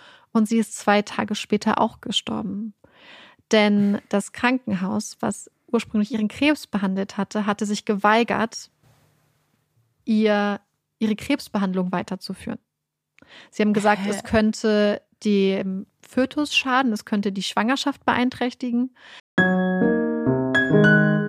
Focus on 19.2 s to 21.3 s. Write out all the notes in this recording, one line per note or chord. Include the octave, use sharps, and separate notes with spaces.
F#3 G#6
A#3 D#4
C3
G#6
D#3 G#3
F#6